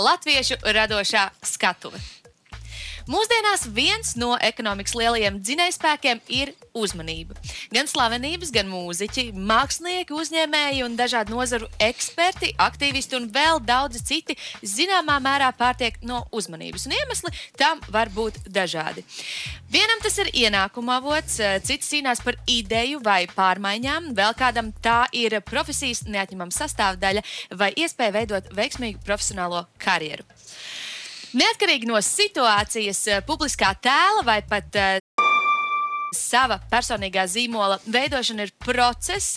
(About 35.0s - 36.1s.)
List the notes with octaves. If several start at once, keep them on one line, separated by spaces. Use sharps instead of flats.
D6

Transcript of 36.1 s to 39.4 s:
sava personīgā zīmola veidošana ir process,